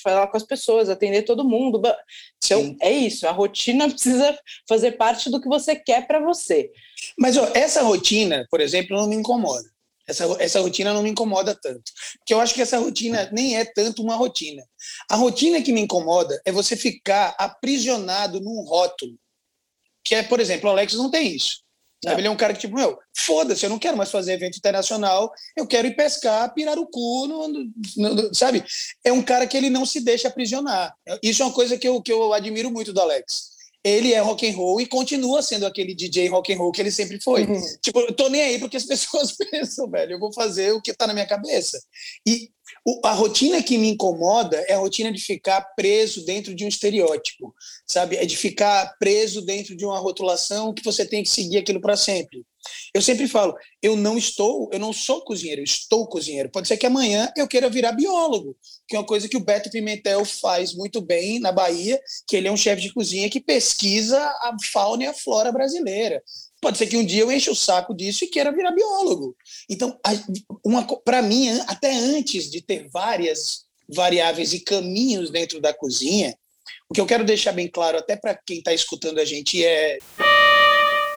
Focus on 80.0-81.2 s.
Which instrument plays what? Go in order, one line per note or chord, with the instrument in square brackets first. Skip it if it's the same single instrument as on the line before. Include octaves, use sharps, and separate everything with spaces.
[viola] D5 D#5